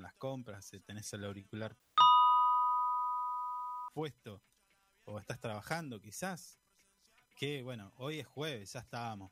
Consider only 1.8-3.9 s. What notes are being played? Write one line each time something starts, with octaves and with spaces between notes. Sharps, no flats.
B5 D#6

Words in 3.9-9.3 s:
puesto, o estás trabajando quizás, que bueno, hoy es jueves, ya estábamos